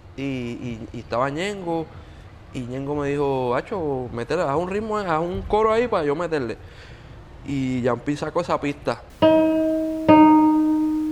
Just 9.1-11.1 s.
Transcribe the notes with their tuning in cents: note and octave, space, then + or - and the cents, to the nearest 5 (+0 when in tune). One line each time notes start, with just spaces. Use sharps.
D#4 +35
D#4 -10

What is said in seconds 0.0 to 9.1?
Y, y, y estaba Ñengo. Y Ñengo me dijo, Hacho, métele, haz un ritmo, haz un coro ahí para yo meterle. Y Jumpy sacó esa pista.